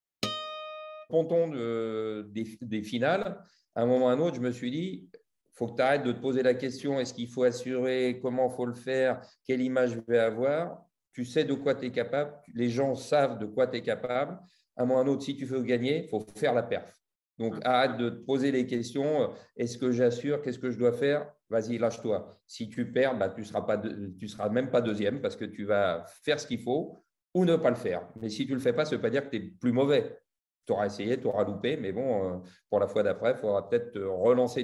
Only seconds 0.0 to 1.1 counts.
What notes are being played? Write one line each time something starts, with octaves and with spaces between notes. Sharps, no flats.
D#5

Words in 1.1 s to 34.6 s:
ponton des, des finales, à un moment ou à un autre, je me suis dit, il faut que tu arrêtes de te poser la question, est-ce qu'il faut assurer, comment il faut le faire, quelle image je vais avoir. Tu sais de quoi tu es capable, les gens savent de quoi tu es capable. À un moment ou à un autre, si tu veux gagner, il faut faire la perf. Donc, arrête de te poser les questions. Est-ce que j'assure Qu'est-ce que je dois faire? Vas-y, lâche-toi. Si tu perds, bah, tu ne seras, pas seras même pas deuxième parce que tu vas faire ce qu'il faut ou ne pas le faire. Mais si tu ne le fais pas, ça ne veut pas dire que tu es plus mauvais tu auras essayé, tu auras loupé, mais bon, euh, pour la fois d'après, il faudra peut-être te relancer